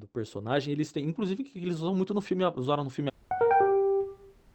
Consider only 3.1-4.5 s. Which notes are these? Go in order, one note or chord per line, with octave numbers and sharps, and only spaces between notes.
F#5
A#4
G5
G4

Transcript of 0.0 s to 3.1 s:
do, personagem, eles têm, inclusive, que eles usam muito no filme, usaram no filme